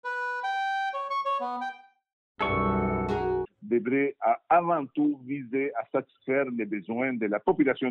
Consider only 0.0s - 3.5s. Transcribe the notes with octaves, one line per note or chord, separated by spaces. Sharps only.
B4
G5
C#5
C#6
C#5
B3
G5
B1 F#2 E3 G3 A4 C#6
F#4 G#4 A#4